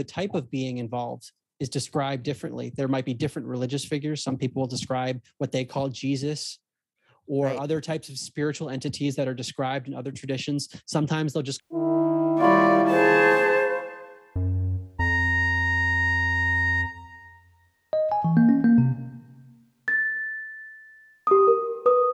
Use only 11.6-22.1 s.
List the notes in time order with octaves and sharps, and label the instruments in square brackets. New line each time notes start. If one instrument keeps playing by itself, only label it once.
[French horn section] D#3 E4
[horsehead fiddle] G3 D5 [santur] F4 C#5 B5
[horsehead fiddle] G#4 A5 [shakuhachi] C5
[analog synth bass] F#2
[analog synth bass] F2 [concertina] A#5
[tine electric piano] D#5
G#5
E3
A#3
C#4
A#3
C3
[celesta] A6
G4 D#6
A#4
B4 D#6